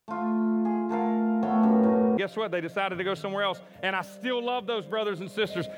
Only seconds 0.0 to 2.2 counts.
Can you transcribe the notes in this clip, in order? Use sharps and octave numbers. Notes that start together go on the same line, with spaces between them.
A3 F4
G#4
A3 A4 A#4 F5
A3 B3 C#5 G5
F#2 G4
A2 C#4 A#5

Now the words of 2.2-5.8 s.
guess what? They decided to go somewhere else. And I still love those brothers and sisters.